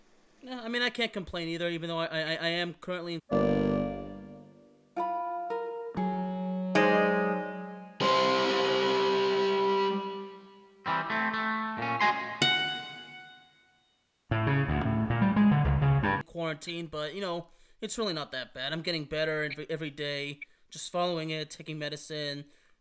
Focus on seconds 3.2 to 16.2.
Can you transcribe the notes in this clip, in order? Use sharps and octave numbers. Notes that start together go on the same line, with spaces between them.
G1 A#3 D5
F4 G5 B5
A#4
F#3 G#4
G#3 D#4 C5 D5
G3 C5
E3 G3 C4
A3 C4
A3
A#2 C#4
F#4 D#5 G#5 C6
F#5
A2
C#3
D2
A2
A#2
G3
G#3
D3
C#2
C#3
G2